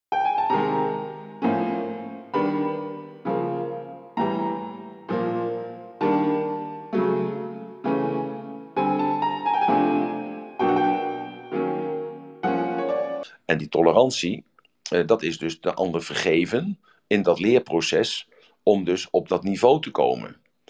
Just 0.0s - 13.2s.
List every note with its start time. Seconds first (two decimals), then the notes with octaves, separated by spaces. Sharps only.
0.12 G5
0.25 G#5
0.38 A5
0.50 C3 D#3 G#3 A#5
1.42 A2 F3 A#3 C#4
2.34 D#3 G3 B3 D4 B5
3.25 C#3 F3 A#3
4.17 A2 E3 G3 A#5
5.09 A#2 F3 A#3
6.01 D#3 G3 A#3 D4 A5
6.93 C#3 F#3 A3
7.84 C#3 E3 A3 C#4
8.76 D3 G3 C4 G#5
8.99 A5
9.22 A#5
9.46 G#5
9.53 G5
9.62 G#5
9.68 C3 F3 A3 D4
10.59 B2 F#3 A#3 D4 G5
10.69 F#5
10.76 G5
11.52 D#3 F#3 A#3 C#4
12.43 F3 A#3 C#4 F#5
12.78 C#5
12.89 D5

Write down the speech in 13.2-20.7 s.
En die tolerantie, dat is dus de ander vergeven in dat leerproces om dus op dat niveau te komen.